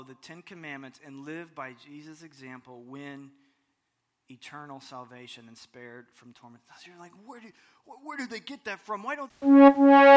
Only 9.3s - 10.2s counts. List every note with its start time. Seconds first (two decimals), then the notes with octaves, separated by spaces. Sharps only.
9.44 C#4
9.76 C#4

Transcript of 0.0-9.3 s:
the Ten Commandments and live by Jesus' example win eternal salvation and spared from torment. So you're like, where do, where do they get that from? Why don't